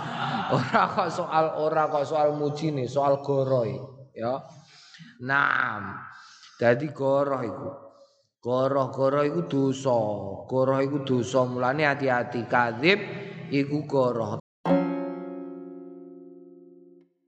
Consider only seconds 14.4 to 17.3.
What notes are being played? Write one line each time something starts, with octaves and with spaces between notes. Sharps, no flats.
F3 F#3 C#4